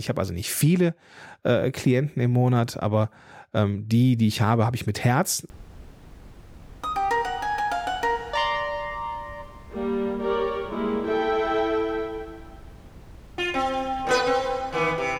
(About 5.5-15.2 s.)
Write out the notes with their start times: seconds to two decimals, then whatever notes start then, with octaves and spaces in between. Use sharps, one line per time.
6.84 D#6
6.96 G4
7.11 A#4
7.25 F#5
7.42 G#5
7.58 G#5
7.71 F5
7.87 F#5
8.03 A#4
8.33 D5 A#5 C6
9.72 G3 A#3
10.24 G4 A#4 C#5 D5
10.69 G3 G#3 A#3 E4
11.07 E4 A4 E5 G5
13.38 F4
13.54 C4
14.07 A2 B3 B4
14.26 C4
14.72 D#3 E3 B3
14.98 C3